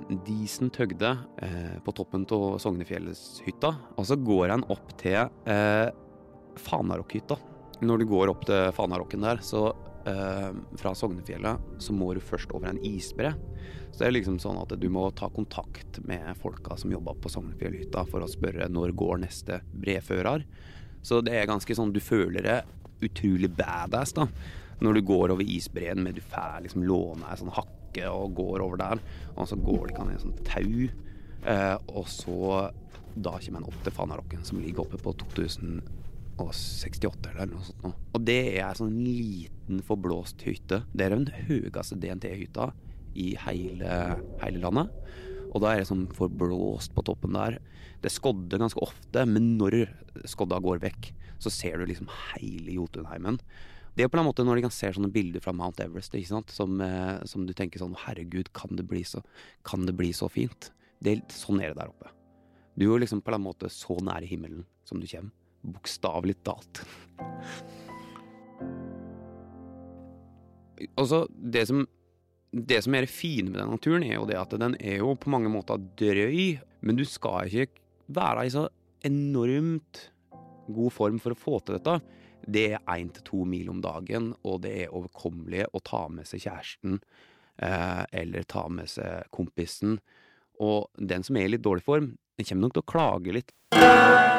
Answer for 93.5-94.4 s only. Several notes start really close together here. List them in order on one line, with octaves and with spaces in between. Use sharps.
A#3 A2 C#3 B3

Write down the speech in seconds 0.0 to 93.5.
decent høgde eh, på toppen av Sognefjellshytta. Og så går en opp til eh, Fanarokkhytta. Når du går opp til Fanarokken der, så eh, fra Sognefjellet, så må du først over en isbre. Så det er liksom sånn at du må ta kontakt med folka som jobber på Sognefjellhytta for å spørre når går neste brefører. Så det er ganske sånn du føler det utrolig badass da. Når du går over isbreen med du får liksom låne ei sånn hakke og går over der, og så går det i en sånn tau, eh, og så da kommer en opp til Fanarokken som ligger oppe på 2068 eller noe sånt. Nå. Og det er ei sånn liten, forblåst hytte. Det er den høyeste DNT-hytta i hele, hele, landet. Og da er det sånn forblåst på toppen der. Det skodder ganske ofte, men når skodda går vekk, så ser du liksom hele Jotunheimen. Det er på en måte når de kan se sånne bilder fra Mount Everest? Som, eh, som du tenker sånn Herregud, kan det bli så, det bli så fint? Det, sånn er det der oppe. Du er liksom på en måte så nære himmelen som du kommer. Bokstavelig talt. Altså, det som, det som er det fine med den naturen, er jo det at den er jo på mange måter drøy, men du skal ikke være i så enormt god form for å få til dette. Det er én til to mil om dagen, og det er overkommelig å ta med seg kjæresten eh, eller ta med seg kompisen. Og den som er i litt dårlig form, den kommer nok til å klage litt,